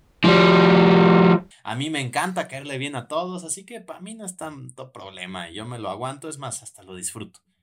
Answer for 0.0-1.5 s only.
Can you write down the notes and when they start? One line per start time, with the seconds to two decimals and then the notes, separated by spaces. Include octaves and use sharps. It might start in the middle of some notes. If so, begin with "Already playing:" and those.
0.24 F3 G3